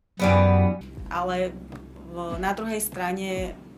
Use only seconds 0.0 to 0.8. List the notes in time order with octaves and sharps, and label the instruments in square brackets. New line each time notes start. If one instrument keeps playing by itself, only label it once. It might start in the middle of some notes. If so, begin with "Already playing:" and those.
[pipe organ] F#2 [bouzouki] E3 G3 B3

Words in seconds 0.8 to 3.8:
ale na druhej strane